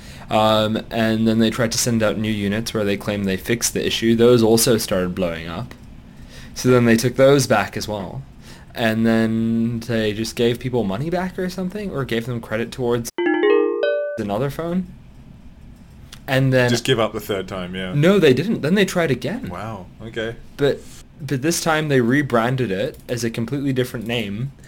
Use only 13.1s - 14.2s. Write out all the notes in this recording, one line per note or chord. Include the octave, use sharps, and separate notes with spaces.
F4
D#4
F4
G#4
A#4
D5